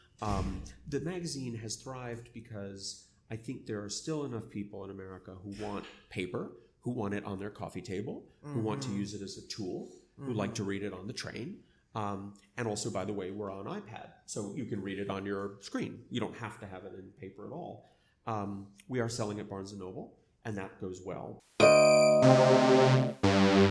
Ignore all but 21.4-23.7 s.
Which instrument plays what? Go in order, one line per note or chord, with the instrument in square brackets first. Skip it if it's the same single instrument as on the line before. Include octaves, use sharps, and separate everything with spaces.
[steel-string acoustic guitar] D2 D#5 [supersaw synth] D7
[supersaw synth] C3
G2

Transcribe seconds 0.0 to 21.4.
Um, the magazine has thrived because I think there are still enough people in America who want paper, who want it on their coffee table, who want to use it as a tool, who like to read it on the train. Um, and also, by the way, we're on iPad, so you can read it on your screen. You don't have to have it in paper at all. Um, we are selling at Barnes and Noble, and that goes well.